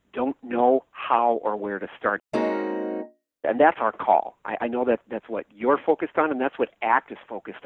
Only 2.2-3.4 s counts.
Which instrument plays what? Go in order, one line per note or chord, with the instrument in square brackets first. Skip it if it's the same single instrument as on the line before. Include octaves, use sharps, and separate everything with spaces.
[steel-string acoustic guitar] G#3 A#3 C4 C#4 D#4 F#4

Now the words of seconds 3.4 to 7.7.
And that's our call. I, I know that that's what you're focused on, and that's what ACT is focused